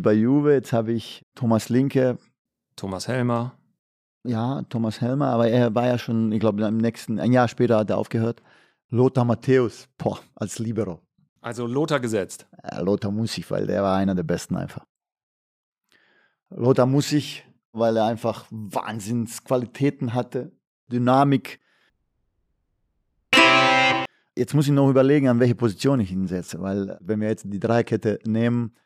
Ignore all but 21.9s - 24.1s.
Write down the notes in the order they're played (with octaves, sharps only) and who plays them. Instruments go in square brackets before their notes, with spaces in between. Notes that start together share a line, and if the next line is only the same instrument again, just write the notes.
[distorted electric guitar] C4 G4 [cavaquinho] E4 C5 C#5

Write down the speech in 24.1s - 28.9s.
Jetzt muss ich noch überlegen, an welche Position ich ihn setze, weil wenn wir jetzt die Dreierkette nehmen,